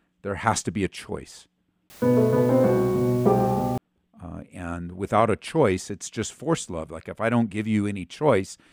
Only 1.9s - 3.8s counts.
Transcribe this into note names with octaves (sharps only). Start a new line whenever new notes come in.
B2 B3
A3
B2 B3
C4
C2 F#4
B2
C2 G4
B2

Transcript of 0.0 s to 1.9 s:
there has to be a choice.